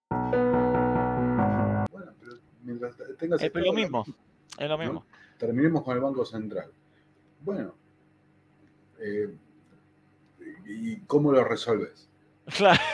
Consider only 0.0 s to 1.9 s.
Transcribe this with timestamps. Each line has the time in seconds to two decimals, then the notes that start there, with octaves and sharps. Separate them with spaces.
0.11 B1
0.33 B3
0.53 B1
0.74 B1
0.95 B1
1.17 B2
1.38 G#1
1.58 G#1